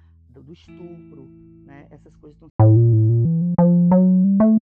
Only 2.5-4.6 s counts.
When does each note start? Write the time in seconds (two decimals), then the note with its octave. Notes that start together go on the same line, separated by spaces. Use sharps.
2.59 A2
2.76 A#2
2.93 A2
3.09 A#2
3.25 E3
3.41 F3
3.58 F3
3.91 F#3
4.24 G3
4.40 A3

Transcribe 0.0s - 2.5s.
do, do, estupro, né? Essas coisas estão